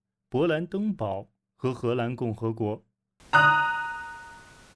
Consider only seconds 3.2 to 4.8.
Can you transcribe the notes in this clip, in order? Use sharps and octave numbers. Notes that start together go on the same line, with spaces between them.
A#5 D#6 F#6